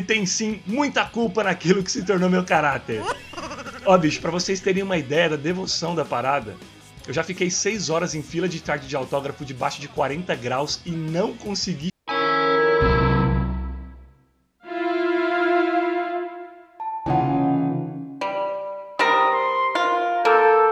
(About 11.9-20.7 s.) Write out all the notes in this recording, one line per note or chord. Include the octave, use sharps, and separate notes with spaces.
F2 D#3 E4 A#4 C#5 G#5
C2 C3 F#3
E4 F4 F5
A5
C#3 E3 A#3 C#4 D#4 F4 F#5 G#5
G3
G3 C4 A#4 D#6
C6
F4 A#4
A#3 A4 G6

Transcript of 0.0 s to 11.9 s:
tem sim muita culpa naquilo que se tornou meu caráter. Ó, bicho, pra vocês terem uma ideia da devoção da parada, eu já fiquei 6 horas em fila de tarde de autógrafo debaixo de 40 graus e não consegui